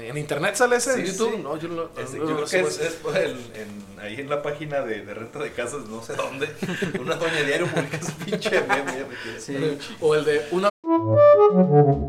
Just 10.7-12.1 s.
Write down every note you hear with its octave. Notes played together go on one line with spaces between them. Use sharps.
E4
A2
D5
G#4
F#3
D3
C#3
D2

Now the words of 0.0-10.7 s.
en internet sale ese en Sí, YouTube. sí. No, yo, no- Este, no yo lo creo que es, el- en- ahí en la página de, de renta de casas, no sé dónde, una doña diario publica ese pinche meme. Sí. O el de una